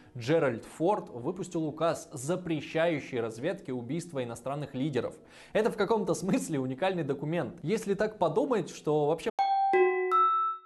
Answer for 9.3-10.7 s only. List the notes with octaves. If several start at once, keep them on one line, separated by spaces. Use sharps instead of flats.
G5
F#4
E6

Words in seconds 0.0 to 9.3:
Джеральд Форд выпустил указ, запрещающий разведке убийства иностранных лидеров. Это в каком-то смысле уникальный документ. Если так подумать, что вообще